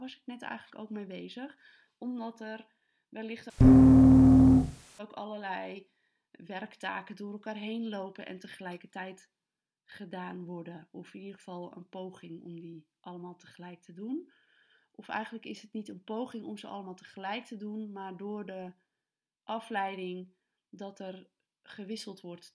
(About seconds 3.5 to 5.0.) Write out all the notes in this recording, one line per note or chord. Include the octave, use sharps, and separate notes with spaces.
D#1 C3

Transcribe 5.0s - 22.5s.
ook allerlei werktaken door elkaar heen lopen en tegelijkertijd gedaan worden. Of in ieder geval een poging om die allemaal tegelijk te doen. Of eigenlijk is het niet een poging om ze allemaal tegelijk te doen, maar door de afleiding dat er gewisseld wordt